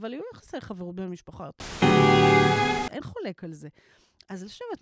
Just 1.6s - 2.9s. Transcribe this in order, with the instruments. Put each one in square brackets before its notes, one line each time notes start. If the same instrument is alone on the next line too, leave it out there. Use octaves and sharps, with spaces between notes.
[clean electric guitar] A2 D3 F#3 [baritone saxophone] B3 [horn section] G4 [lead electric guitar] G#4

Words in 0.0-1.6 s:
אבל היו יחסי חברות בין משפחות,